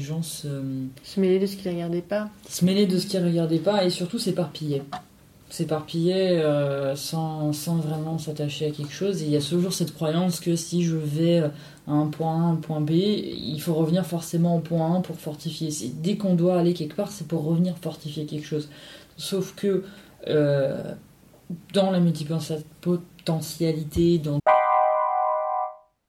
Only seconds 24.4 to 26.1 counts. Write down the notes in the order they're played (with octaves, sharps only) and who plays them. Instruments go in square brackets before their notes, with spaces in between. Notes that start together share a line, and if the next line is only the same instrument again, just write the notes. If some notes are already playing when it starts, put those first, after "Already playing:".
[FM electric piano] D#5 F#5 G5 B5 C6 D6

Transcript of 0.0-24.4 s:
gens se, Se mêler de ce qu'ils regardaient pas. se mêlaient de ce qu'ils regardaient pas et surtout s'éparpillaient. S'éparpillaient euh, sans, sans vraiment s'attacher à quelque chose. Et il y a toujours cette croyance que si je vais à un point A, un point B, il faut revenir forcément au point 1 pour fortifier. C'est- Dès qu'on doit aller quelque part, c'est pour revenir fortifier quelque chose. Sauf que euh, dans la multipotentialité, dans